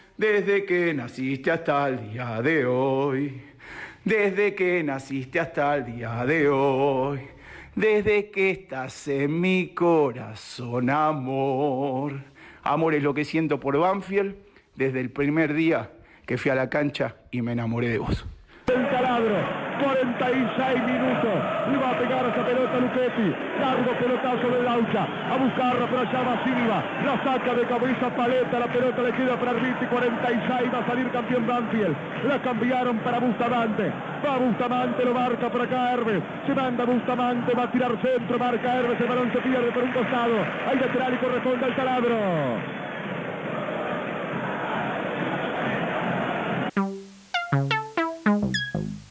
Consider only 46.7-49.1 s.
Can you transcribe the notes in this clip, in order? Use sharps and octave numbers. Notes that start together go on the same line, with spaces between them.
G3
F5
C#3
A4
E4
G#3
C2
G#6
G#1